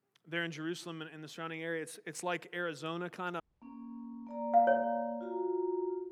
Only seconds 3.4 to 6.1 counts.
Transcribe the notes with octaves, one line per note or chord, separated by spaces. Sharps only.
A#3 C#4
A#3 D5 A#5
F5
C#5
F4 F#4 A#5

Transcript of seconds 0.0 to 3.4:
there in Jerusalem and the surrounding area, it's, it's like Arizona, kind of.